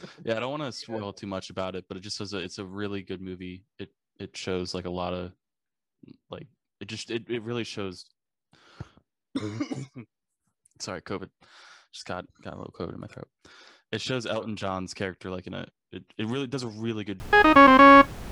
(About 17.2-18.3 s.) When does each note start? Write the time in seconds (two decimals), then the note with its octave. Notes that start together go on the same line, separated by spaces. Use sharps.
17.33 G#4
17.44 D#4
17.56 C#4
17.67 C4
17.79 C#4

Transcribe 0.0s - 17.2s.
Yeah, I don't want to spoil too much about it, but it just says it's a really good movie. It it shows like a lot of like it just it, it really shows sorry, COVID. Just got got a little COVID in my throat. It shows Elton John's character like in a it, it really does a really good